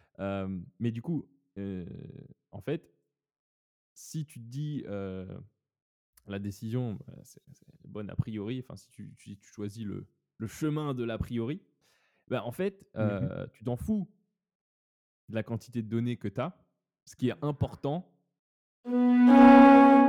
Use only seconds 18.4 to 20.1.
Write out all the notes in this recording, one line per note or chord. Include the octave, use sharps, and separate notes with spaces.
B3
C#4